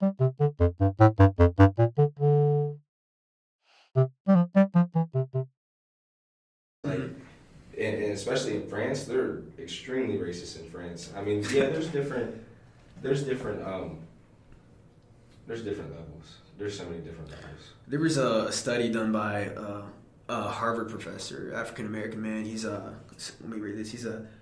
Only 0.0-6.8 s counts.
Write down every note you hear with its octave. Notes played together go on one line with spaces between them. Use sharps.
G3
C3
D3
F2
G2
A2
G2
F2
G2
A#2
D3
D3
C3
G3
F3
G3
F3
E3
C3
C3